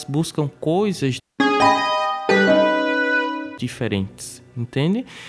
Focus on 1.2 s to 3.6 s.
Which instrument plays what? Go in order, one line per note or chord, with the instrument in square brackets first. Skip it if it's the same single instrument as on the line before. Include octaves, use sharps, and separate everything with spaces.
[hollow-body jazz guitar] C#4 [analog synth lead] G#4
[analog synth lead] D#5 [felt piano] G5 B5 [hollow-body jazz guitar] G#5
[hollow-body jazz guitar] G3 G4 A4 [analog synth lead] B4
[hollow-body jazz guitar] C#4 D#4 [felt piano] D#5